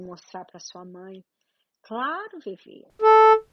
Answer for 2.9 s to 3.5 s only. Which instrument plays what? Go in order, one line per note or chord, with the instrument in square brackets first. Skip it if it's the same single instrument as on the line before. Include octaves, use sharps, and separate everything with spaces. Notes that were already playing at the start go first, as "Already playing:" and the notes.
[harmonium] A4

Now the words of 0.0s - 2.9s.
mostrar para sua mãe. Claro, Vivi.